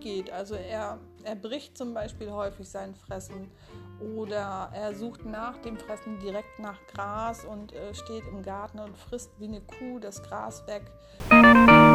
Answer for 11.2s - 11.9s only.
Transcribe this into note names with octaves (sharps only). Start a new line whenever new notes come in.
A#3 D#5
D5
C5
D#3 A#4 D5